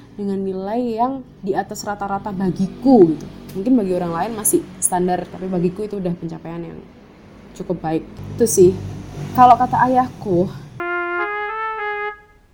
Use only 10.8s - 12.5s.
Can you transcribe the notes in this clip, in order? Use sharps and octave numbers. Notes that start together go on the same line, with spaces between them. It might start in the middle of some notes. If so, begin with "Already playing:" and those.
Already playing: F4
G#4
A4
G#4